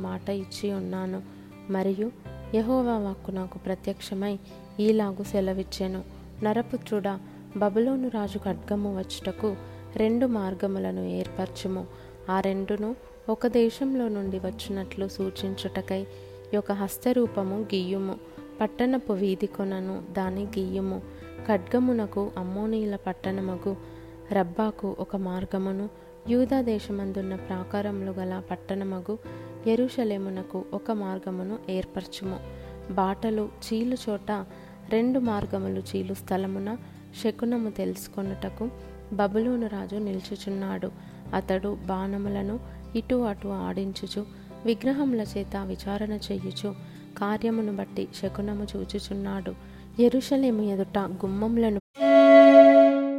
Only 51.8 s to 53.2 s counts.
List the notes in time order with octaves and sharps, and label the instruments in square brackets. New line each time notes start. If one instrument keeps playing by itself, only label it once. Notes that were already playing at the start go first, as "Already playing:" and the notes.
[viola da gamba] C#4 [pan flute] E5